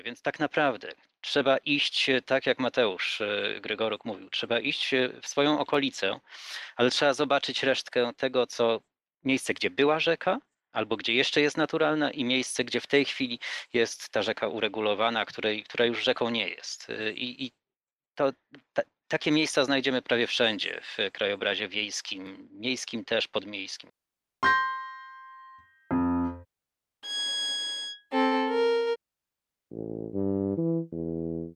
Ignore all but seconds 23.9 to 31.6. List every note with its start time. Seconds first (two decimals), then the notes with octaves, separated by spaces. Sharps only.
24.43 C6 G6 A#6
25.91 F2
27.06 G#6
28.12 C4 A4
28.49 A#4
29.71 A1
30.13 G2
30.57 E3
30.92 E2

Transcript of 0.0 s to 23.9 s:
Więc tak naprawdę trzeba iść, e, tak jak Mateusz Grygoruk mówił, trzeba iść w swoją okolicę, ale trzeba zobaczyć resztkę tego, co miejsce, gdzie była rzeka, albo gdzie jeszcze jest naturalna i miejsce, gdzie w tej chwili jest ta rzeka uregulowana, której, która już rzeką nie jest. I, i to, ta, takie miejsca znajdziemy prawie wszędzie w krajobrazie wiejskim, miejskim też, podmiejskim.